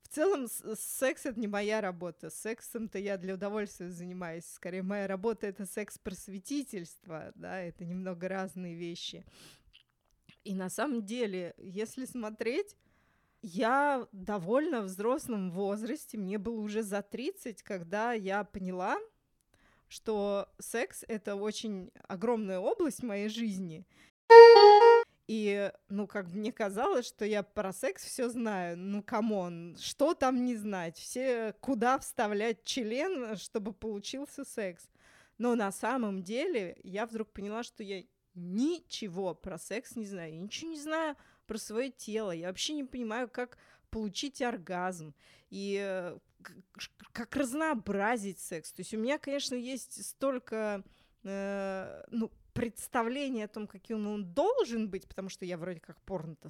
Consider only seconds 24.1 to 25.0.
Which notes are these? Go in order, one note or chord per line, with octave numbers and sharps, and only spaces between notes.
A#4
G#4
A#4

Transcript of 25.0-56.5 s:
и, ну, как мне казалось, что я про секс все знаю. Ну, come on, что там не знать? Все, куда вставлять член, чтобы получился секс? Но на самом деле я вдруг поняла, что я ничего про секс не знаю. Я ничего не знаю про свое тело. Я вообще не понимаю, как получить оргазм и как разнообразить секс. То есть у меня, конечно, есть столько, э, ну, представление о том, каким он должен быть, потому что я вроде как порно-то